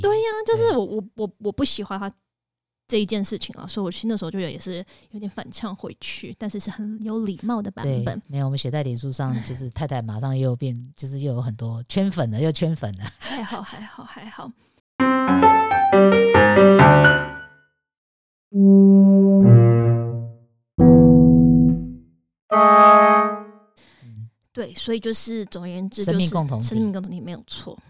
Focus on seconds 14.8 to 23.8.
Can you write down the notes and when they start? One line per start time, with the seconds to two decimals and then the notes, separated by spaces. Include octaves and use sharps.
15.00 C4
15.27 F#2
15.42 A4
15.71 G5
15.92 G3
16.12 A#4
16.34 G#2
16.56 G3
16.79 D2
17.04 F#6
18.55 G3
19.43 A#2
20.78 G1 E3 B3
22.51 G#3 A3 D#5